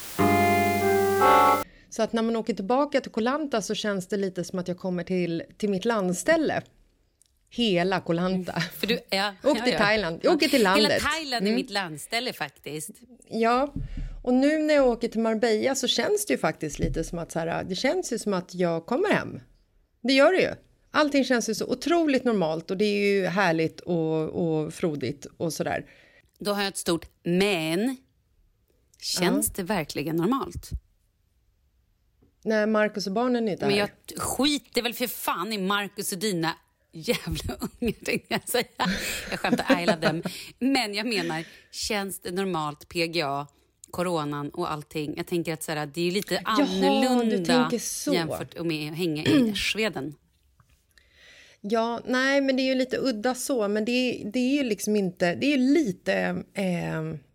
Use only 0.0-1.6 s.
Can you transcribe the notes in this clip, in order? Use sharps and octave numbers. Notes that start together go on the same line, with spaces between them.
G2 G#3 F4
G4
C#4 D4 F#4 A4 C5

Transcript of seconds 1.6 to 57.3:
Så att när man åker tillbaka till Koh Lanta så känns det lite som att jag kommer till, till mitt landställe. Hela Koh Lanta. För du, ja, Jag åkte till Thailand. Jag åker till landet. Hela Thailand Mm. är mitt landställe faktiskt. Ja, och nu när jag åker till Marbella så känns det ju faktiskt lite som att så här, det känns ju som att jag kommer hem. Det gör det ju. Allting känns ju så otroligt normalt och det är ju härligt och, och frodigt och sådär. Då har jag ett stort men. Känns det verkligen normalt? När Marcus och barnen är där. Men jag skiter väl för fan i Marcus och dina jävla ungar tänkte jag säga. Jag skämtar, I love them. Men jag menar, känns det normalt PGA, coronan och allting? Jag tänker att så här, det är lite Jaha, annorlunda så. jämfört med att hänga i Sweden. Ja, nej, men det är ju lite udda så, men det, är- det är ju liksom inte, det är ju lite, eh,